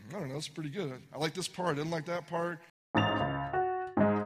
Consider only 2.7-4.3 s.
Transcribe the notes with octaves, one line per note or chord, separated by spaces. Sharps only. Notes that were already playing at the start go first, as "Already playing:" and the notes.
A1 G#2 A6 F7
C#2
F#4
G#2 G#3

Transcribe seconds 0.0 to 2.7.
I don't know. It's pretty good. I like this part. I didn't like that part.